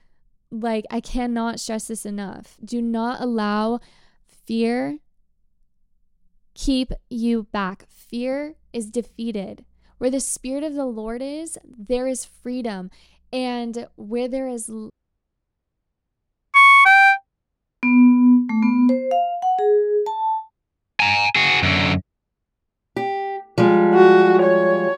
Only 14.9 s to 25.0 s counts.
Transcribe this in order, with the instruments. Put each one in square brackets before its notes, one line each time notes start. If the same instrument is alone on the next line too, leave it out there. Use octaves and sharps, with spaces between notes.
[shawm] C#6
G5
[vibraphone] B3
A3
B3
C5
F5
F#5
G#4
A5
[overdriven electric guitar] G#5 A#5
F#4 G#4
F#2 D3
[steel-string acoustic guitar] G4
F3 G3 G#3
[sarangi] F#4
C#5